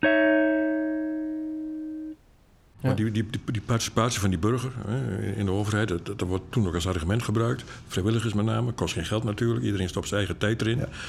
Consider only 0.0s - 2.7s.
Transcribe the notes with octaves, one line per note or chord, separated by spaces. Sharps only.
D#4 C#5 E5